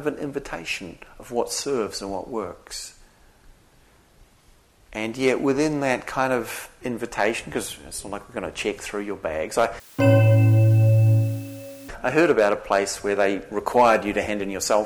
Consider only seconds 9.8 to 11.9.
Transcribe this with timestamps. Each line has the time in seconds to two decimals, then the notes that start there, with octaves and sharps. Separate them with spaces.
9.99 A2 C#4 C#5 E7